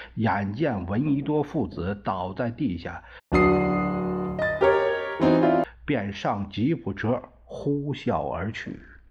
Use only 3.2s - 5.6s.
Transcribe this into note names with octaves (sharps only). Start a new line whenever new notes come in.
D1 D4 F#4 D#6 C7
D#5 A6
G4 A#4 C#5
E3 B3 C4 D#4 F#4
E4 F4 D5